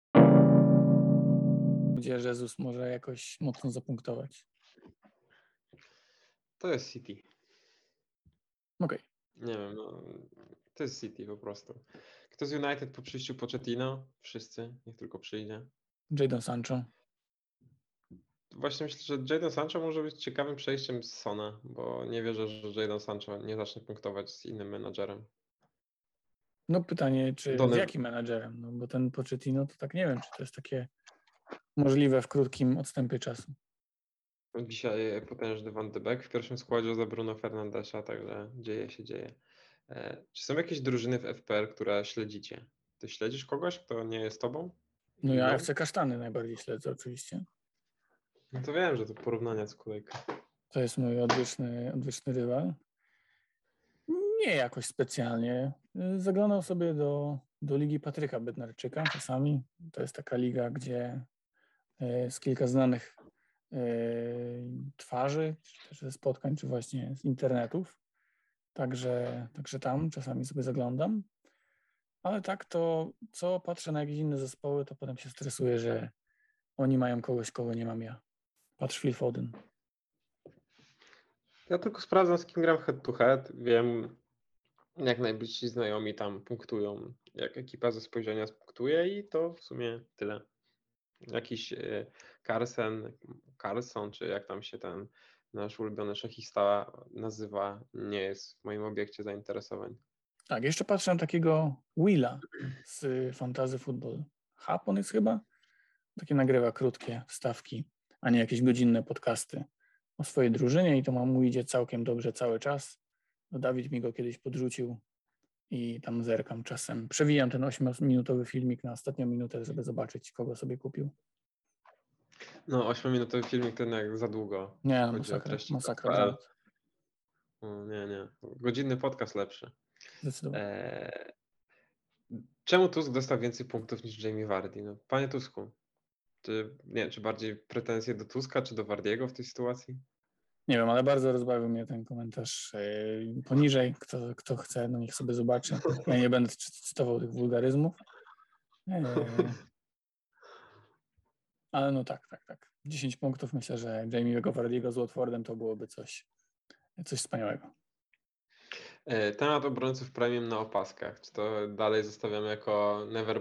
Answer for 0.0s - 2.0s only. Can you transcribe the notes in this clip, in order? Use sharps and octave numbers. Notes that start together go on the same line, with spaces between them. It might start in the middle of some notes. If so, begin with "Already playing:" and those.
C#3 E3 G3 A#3 C#4 D5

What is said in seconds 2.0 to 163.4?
gdzie Jezus może jakoś mocno zapunktować. To jest City. Okej. Okay. Nie wiem, no, to jest City po prostu. Kto z United po przyjściu Pochettino? Wszyscy, niech tylko przyjdzie. Jadon Sancho. Właśnie myślę, że Jadon Sancho może być ciekawym przejściem z Sona, bo nie wierzę, że Jadon Sancho nie zacznie punktować z innym menadżerem. No pytanie, czy z jakim menadżerem? No bo ten Pochettino to tak nie wiem, czy to jest takie możliwe w krótkim odstępie czasu. Dzisiaj potężny Van de Beek w pierwszym składzie za Bruno Fernandesza, także dzieje się, dzieje. E, czy są jakieś drużyny w FPL, które śledzicie? Ty śledzisz kogoś, kto nie jest tobą? No ja FC Kasztany najbardziej śledzę oczywiście. No to wiem, że to porównania z kolejką. To jest mój odwieczny, odwieczny rywal. Nie jakoś specjalnie. Zaglądał sobie do, do Ligi Patryka Bednarczyka czasami. To jest taka liga, gdzie jest kilka znanych e, twarzy, czy też ze spotkań, czy właśnie z internetów. Także, także tam czasami sobie zaglądam. Ale tak to, co patrzę na jakieś inne zespoły, to potem się stresuję, że oni mają kogoś, kogo nie mam ja. Patrz Phil Foden. Ja tylko sprawdzam, z kim gram head to head. Wiem, jak najbliżsi znajomi tam punktują, jak ekipa ze spojrzenia punktuje i to w sumie tyle. Jakiś e, Carson, Carson, czy jak tam się ten nasz ulubiony szachista nazywa, nie jest w moim obiekcie zainteresowań. Tak, jeszcze patrzę na takiego Willa z Fantazy Football. Hapon jest chyba? Takie nagrywa krótkie wstawki a nie jakieś godzinne podcasty o swojej drużynie i to mu idzie całkiem dobrze cały czas. No, Dawid mi go kiedyś podrzucił i tam zerkam czasem. Przewijam ten 8-minutowy filmik na ostatnią minutę, żeby zobaczyć, kogo sobie kupił. No, 8-minutowy filmik to jednak za długo. Nie, no masakra, masakra. PL. O, nie, nie. Godzinny podcast lepszy. Zdecydowanie. Eee, czemu Tusk dostał więcej punktów niż Jamie Vardy? No, panie Tusku, czy, nie czy bardziej pretensje do Tuska, czy do Wardiego w tej sytuacji? Nie wiem, ale bardzo rozbawił mnie ten komentarz yy, poniżej. Kto, kto chce, no niech sobie zobaczy. Ja nie będę cy- cytował tych wulgaryzmów. Yy, ale no tak, tak, tak. 10 punktów myślę, że Jamie'ego Vardy'ego z Watfordem to byłoby coś, coś wspaniałego. Eee, temat obrońców premium na opaskach. Czy to dalej zostawiamy jako never